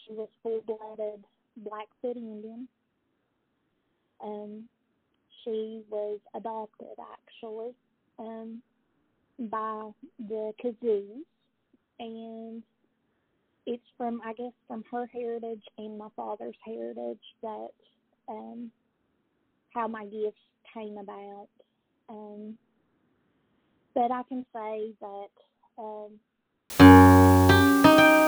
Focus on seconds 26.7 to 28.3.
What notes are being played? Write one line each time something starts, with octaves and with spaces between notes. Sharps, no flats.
F#2
G4
D#4
G5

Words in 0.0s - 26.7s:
She was full blooded Blackfoot Indian. Um, she was adopted actually um, by the Kazoos, and it's from I guess from her heritage and my father's heritage that um how my gifts came about. Um but I can say that um